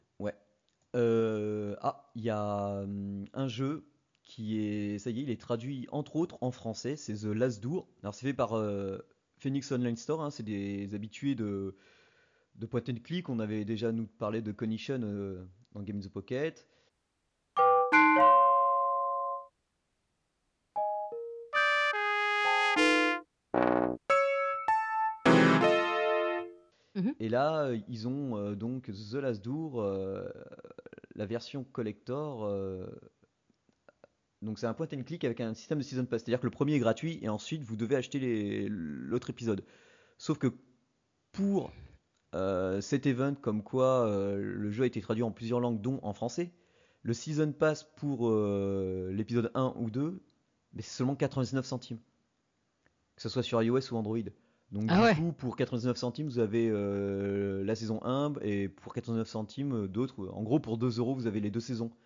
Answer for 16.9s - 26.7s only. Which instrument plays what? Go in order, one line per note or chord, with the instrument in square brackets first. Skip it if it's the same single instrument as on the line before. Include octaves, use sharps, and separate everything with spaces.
[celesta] B4 G5 D6
D#4 A5 C6 F#6 C7 D7
C#5 F5 C6
D#5 G#5
A#4
[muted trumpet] D5 [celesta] D#6 G6
[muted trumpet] G#4
[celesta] C5 G5 A5
[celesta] D#4 A4 B4 [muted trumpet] F4
[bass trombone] B1
[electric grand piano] C#5 E6 C#7
A5
C3 D#3 E3 F#3 G#3 C4
F4 A4 D#5